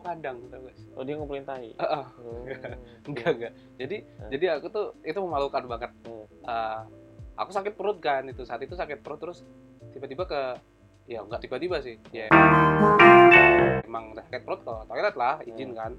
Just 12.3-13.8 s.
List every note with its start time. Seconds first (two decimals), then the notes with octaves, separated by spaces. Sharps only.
12.31 D#2 D#3 G3 E4
12.51 C6
12.79 G#3
12.99 C3 G3 F4 A#4
13.31 D2 F4 F#4 A5
13.59 C2